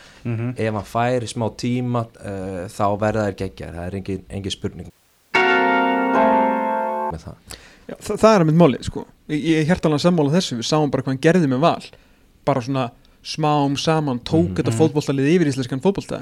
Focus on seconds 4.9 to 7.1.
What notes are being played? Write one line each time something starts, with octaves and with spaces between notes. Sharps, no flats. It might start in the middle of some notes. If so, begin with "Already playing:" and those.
G3 A#3 C4 F#4 A4 A#4 F5
A3 C5 G#5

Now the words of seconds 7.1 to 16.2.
með það. Já, það, það er að mynd málið sko. Ég, ég hert alveg sammála þessu, við sáum bara hvað hann gerði með val. Bara svona smám saman tók Mhm. þetta fótboltalið yfir íslenskan fótbolta.